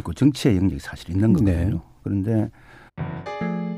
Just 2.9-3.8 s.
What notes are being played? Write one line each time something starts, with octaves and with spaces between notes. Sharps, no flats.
F#1 E2
G#4 D5
F3 A3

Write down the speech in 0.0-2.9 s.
있고 정치의 영역이 사실 있는 거거든요. 네. 그런데